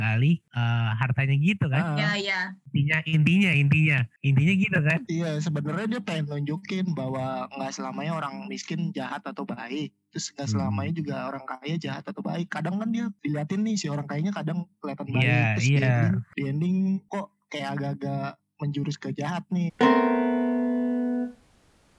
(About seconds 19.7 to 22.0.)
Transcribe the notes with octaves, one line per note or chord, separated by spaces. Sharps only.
A3 B3 C4 A#4